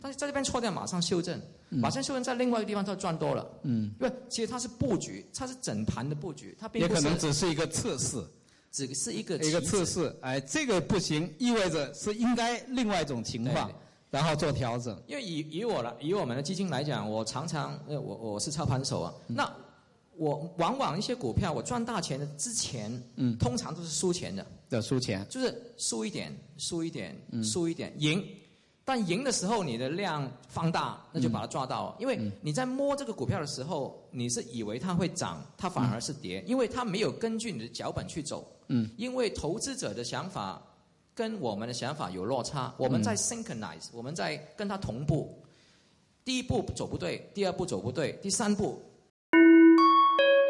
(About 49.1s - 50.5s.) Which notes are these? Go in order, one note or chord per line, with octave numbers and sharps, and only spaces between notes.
E4
C#6
C#5